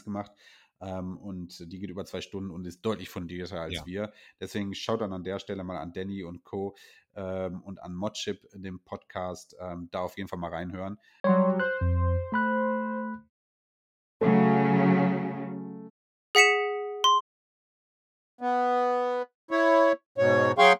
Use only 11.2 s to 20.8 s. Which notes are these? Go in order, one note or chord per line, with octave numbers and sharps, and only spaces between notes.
F#3 G3 C#5 C6
C5 F#6
F2
A3 B5 F#6
C#3 F#3 A3
G#4 F#5 B6 C#7 E7
C6
B3
E4 C#5
G#2 B2 C#5
F#3 G#4 F5 G5 C6 C#6